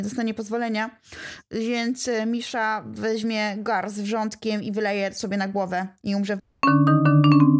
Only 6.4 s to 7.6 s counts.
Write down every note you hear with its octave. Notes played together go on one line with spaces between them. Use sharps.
C#4
D3 D4
D#3 D#4
D3 D4
D4
C#4
C4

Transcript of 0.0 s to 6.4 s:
dostanie pozwolenia, więc e, Misza weźmie gar z wrzątkiem i wyleje sobie na głowę i umrze w